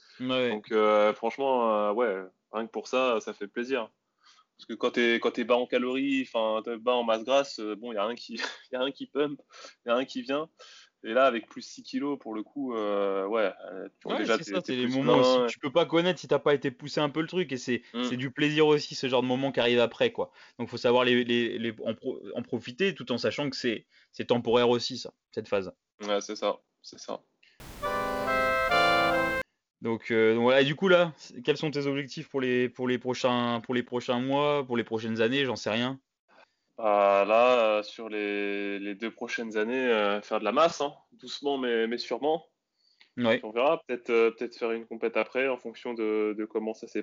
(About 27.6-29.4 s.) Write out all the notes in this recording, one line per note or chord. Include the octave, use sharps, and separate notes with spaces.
C3 G#3 C4 B4 D5
C5 E5
A2 E3 A3 C4 D5 F5
C5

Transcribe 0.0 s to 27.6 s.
Donc franchement, ouais, rien que pour ça, ça fait plaisir. Parce que quand t'es quand es bas en calories, enfin bas en masse grasse, bon, il y a rien qui y a rien qui pump, il y a rien qui vient. Et là, avec plus 6 kilos, pour le coup, euh, ouais, euh, tu vois déjà, c'est ça, c'est les moments aussi tu peux pas connaître si t'as pas été poussé un peu le truc, et c'est mm. du plaisir aussi, ce genre de moment qui arrive après, quoi. Donc, faut savoir les, les, les en, en, profiter, tout en sachant que c'est c'est temporaire aussi, ça, cette phase. Ouais, c'est ça, c'est ça.